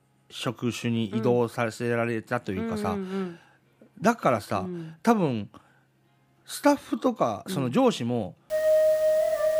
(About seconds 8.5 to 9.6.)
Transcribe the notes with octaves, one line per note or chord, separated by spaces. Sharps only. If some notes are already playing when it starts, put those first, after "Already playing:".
Already playing: D#5
E5
D#5
D5
D#5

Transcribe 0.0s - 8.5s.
職種に移動させられたというかさ、だからさ、多分スタッフとかその上司も、